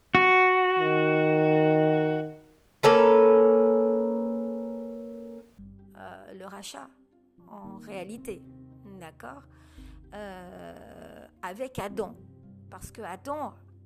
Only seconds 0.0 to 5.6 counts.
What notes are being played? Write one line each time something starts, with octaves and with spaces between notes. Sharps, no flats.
F#4
D#3
A#3 C#4 A4 B4